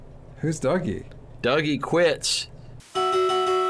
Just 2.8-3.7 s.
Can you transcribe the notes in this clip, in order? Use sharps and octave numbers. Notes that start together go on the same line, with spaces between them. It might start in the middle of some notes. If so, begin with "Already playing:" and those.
F#4 E5
F#4
F#4
F#4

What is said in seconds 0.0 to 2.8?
Who's Dougie? Dougie quits.